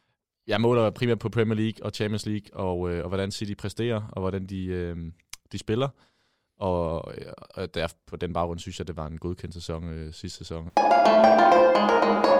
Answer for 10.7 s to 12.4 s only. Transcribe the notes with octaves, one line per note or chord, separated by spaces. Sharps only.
G#5
F5
A3
G5
F4
C5
G#3
A#4
G#3
C#5